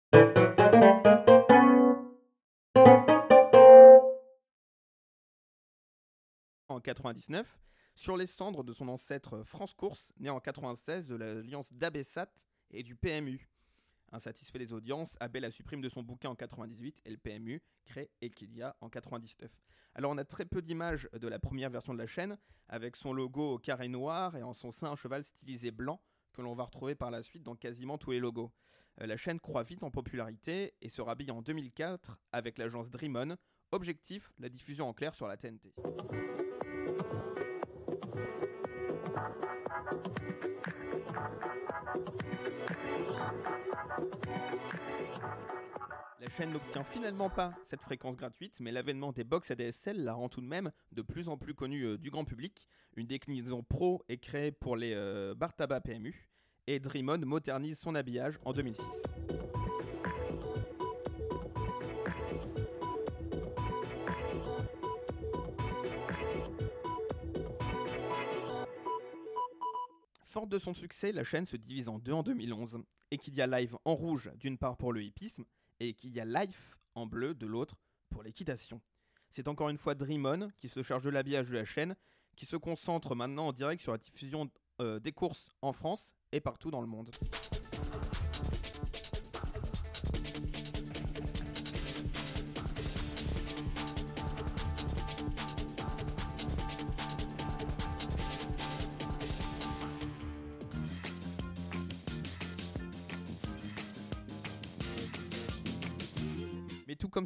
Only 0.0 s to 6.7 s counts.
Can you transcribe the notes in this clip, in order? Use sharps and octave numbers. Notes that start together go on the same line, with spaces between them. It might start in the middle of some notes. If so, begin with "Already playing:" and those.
D3 E3
E3 F#3
F#3 G#3
A#3
G3 A3
G#3 A#3
A#3 C4
B3 C#4
C4
B3 C#4
C#4 D#4
C4 D4
A#3 C4